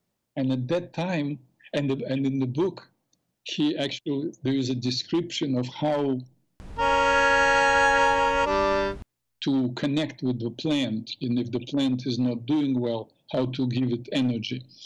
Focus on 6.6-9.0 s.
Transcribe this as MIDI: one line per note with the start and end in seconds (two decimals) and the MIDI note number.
6.79 8.42 61
6.79 8.42 70
6.79 8.42 80
8.46 8.90 55
8.46 8.90 62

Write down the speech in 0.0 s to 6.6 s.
And at that time, and, the, and in the book, he actually, there is a description of how